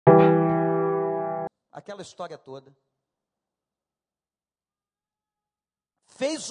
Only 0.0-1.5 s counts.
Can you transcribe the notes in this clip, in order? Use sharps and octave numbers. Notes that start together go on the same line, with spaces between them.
E3 G3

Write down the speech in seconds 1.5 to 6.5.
aquela história toda. fez